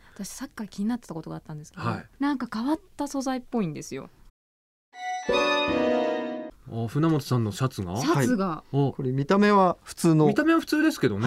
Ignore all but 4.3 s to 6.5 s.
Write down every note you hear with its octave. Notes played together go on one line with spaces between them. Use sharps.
F#5 B6
D4 F#4 B4 C#5 A5 D#6
A#3 B3 C#4 D#4 E4 D#5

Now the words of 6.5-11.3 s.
あ船本さんのシャツが？シャツが。おこれ見た目は普通の見た目は普通ですけどね。